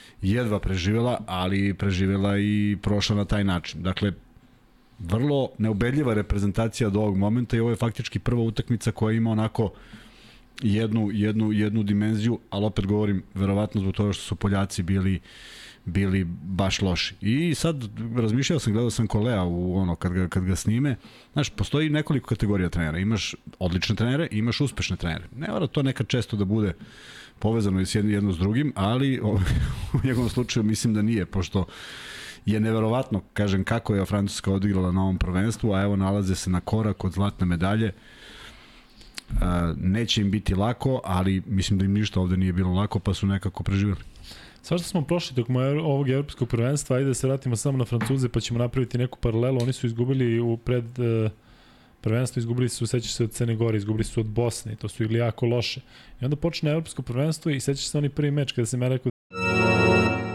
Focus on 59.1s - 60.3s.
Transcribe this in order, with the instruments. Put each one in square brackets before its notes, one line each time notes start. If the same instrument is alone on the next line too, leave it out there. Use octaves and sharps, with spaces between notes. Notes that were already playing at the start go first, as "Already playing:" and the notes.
[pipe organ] F2 A2 F#3 A#4 E6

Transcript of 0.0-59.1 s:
jedva preživela, ali preživela i prošla na taj način. Dakle, vrlo neubedljiva reprezentacija do ovog momenta i ovo je faktički prva utakmica koja ima onako jednu, jednu, jednu dimenziju, ali opet govorim, verovatno zbog toga što su Poljaci bili bili baš loši. I sad razmišljao sam, gledao sam Kolea u ono kad ga, kad ga snime. Znaš, postoji nekoliko kategorija trenera. Imaš odlične trenere imaš uspešne trenere. Ne mora to nekad često da bude povezano s jedno, jedno s drugim, ali o, u njegovom slučaju mislim da nije, pošto je neverovatno, kažem, kako je Francuska odigrala na ovom prvenstvu, a evo nalaze se na korak od zlatne medalje. Neće im biti lako, ali mislim da im ništa ovde nije bilo lako, pa su nekako preživjeli. Sva što smo prošli tokom ovog evropskog prvenstva, ajde da se vratimo samo na Francuze, pa ćemo napraviti neku paralelu. Oni su izgubili u pred uh, prvenstvo izgubili su, sećaš se od Crne Gore, izgubili su od Bosne i to su igli jako loše. I onda počne evropsko prvenstvo i sećaš se oni prvi meč kada sam ja rekao